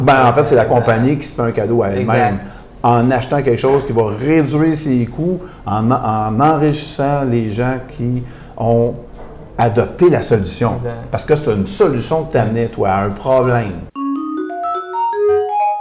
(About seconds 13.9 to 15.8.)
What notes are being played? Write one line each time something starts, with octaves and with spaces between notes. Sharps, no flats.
C#4
D#4
F#4
F5
E6
F#4
A#5
G#4
F#5
G#5
D#5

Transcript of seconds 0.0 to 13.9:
Ben, en fait, c'est la compagnie qui se fait un cadeau à elle-même. En achetant quelque chose qui va réduire ses coûts, en, en enrichissant les gens qui ont adopté la solution. Parce que c'est une solution que tu amenais, toi, à un problème.